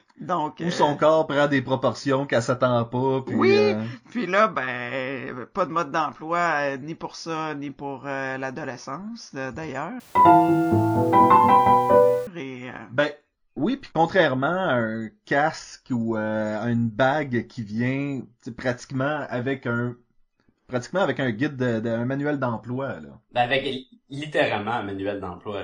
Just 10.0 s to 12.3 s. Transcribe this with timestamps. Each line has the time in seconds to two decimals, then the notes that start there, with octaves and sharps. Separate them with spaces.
10.15 B5
10.25 E3 F5 A5
10.48 E3
10.71 A2
10.95 B2
11.13 G5 B5
11.20 B2
11.30 A5 C6
11.43 B2
11.48 G5 B5
11.66 B2 G5 B5
11.89 B2 B4 D5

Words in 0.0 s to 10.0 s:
Donc Où euh, son corps prend des proportions qu'elle s'attend pas, puis... Oui. euh, Puis là, ben, pas de mode d'emploi euh, ni pour ça, ni pour euh, l'adolescence, d'ailleurs.